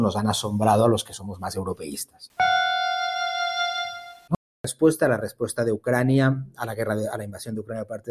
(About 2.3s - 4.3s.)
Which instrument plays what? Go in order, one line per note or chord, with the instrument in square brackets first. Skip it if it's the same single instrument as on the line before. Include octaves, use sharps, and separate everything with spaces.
[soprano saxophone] F5 [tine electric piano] F#5